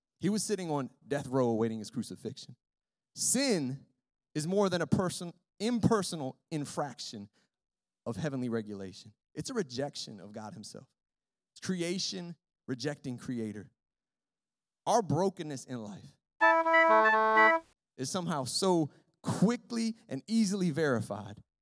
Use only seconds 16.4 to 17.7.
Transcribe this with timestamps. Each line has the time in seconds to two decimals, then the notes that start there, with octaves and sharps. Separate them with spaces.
16.41 E4 A5
16.65 E4
16.73 B5
16.89 A3
17.04 A5
17.12 A3
17.36 E4 B5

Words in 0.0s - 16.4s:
He was sitting on death row awaiting his crucifixion. Sin is more than a person, impersonal infraction of heavenly regulation. It's a rejection of God Himself. It's creation rejecting creator. Our brokenness in life